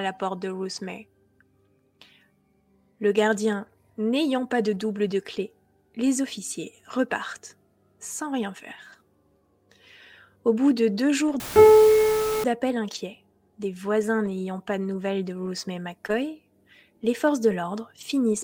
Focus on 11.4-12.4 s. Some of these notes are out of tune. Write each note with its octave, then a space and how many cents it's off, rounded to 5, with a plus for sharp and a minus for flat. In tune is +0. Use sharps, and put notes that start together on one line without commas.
A4 -30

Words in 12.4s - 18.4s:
d'appels inquiets, des voisins n'ayant pas de nouvelles de Ruth May McCoy, les forces de l'ordre finissent